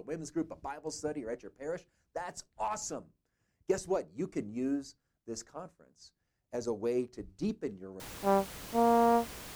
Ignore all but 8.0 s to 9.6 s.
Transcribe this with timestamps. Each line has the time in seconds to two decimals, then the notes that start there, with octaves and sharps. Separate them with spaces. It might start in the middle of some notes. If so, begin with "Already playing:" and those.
8.24 G3
8.75 A#3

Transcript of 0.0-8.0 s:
a women's group, a Bible study, or at your parish. That's awesome. Guess what? You can use this conference as a way to deepen your